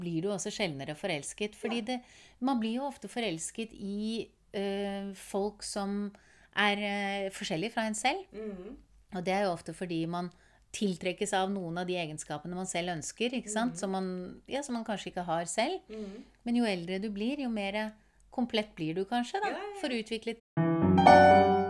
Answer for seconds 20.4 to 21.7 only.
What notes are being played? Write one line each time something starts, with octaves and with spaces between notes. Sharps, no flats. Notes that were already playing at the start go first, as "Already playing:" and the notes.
E3
F#2
G5
F#2 D5 F#5
G3